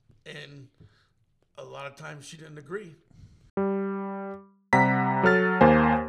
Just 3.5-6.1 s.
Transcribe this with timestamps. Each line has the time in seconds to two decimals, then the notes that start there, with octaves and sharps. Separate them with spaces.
3.57 G3
4.73 C3 G3 F#5 A#5 B6
5.23 F#3 A4 F6 A6
5.61 D#2 A#3 C5 G#5